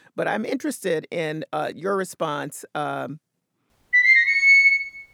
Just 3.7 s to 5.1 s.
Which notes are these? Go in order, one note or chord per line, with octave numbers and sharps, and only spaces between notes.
B6
C7
A#6
C#7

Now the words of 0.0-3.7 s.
but I'm interested in uh, your response, um,